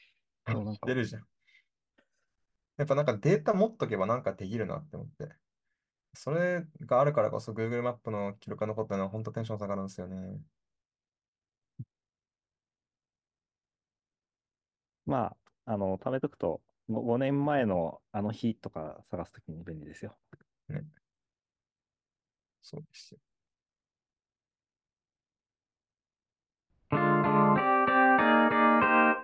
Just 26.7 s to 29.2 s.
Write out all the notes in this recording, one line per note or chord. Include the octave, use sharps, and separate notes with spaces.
D3 G#3 D4 F4
D3 G#3 D4 F4
C4 G4 D5
C4 G4 D5
A#3 D#4 G#4 D5
A#3 D#4 G#4 D5
A#3 D#4 G4 C5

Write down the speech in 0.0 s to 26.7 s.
であ、もなんか、知ってるじゃん。やっぱなんかデータ持っとけばなんかできるなって思って。それがあるからこそ Google マップの記録が残ったのは本当テンション下がるんですよね。まあ、あの、貯めとくと、ご5年前のあの日とか探すときに便利ですよ。ね。そうですよ。